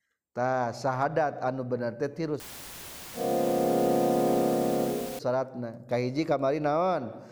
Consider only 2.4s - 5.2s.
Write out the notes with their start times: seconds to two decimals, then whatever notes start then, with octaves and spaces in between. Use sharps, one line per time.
3.14 C#3 F3 G#3 A#3 B3